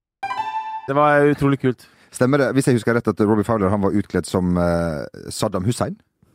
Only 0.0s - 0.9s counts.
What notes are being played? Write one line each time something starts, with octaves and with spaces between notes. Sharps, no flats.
G5
B5
A5